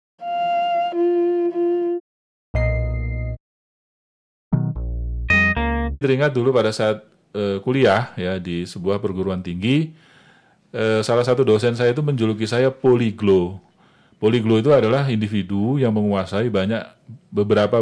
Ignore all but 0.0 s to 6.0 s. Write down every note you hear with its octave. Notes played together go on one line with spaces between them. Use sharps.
F5
F4
F4
B1 A#2 D#5 C7
B2 D#3 F#3
A#1
F2 G3 D#5
C#2 A#3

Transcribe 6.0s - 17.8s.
teringat dulu pada saat eh, kuliah ya di sebuah perguruan tinggi, eh, salah satu dosen saya itu menjuluki saya poliglo. Poliglo itu adalah individu yang menguasai banyak beberapa